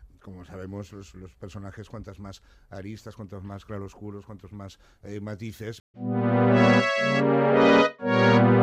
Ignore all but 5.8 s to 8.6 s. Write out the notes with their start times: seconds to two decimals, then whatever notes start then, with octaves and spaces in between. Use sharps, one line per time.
5.97 A#2 G3 B3
6.47 C#5 E5
6.98 C#3 G3 A#3
7.49 B4 D#5
8.01 A#2 G3 B3 A#4 C#5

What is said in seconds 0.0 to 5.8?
como sabemos, los, los personajes, cuantas más aristas, cuantos más claroscuros, cuantos más eh, matices,